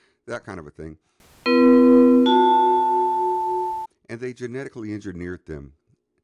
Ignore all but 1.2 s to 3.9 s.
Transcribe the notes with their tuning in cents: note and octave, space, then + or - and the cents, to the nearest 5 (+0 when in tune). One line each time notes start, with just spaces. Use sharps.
C4 -40 E4 +45 B4 -40
F#4 -30 A5 +5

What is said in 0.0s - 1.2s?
that kind of a thing.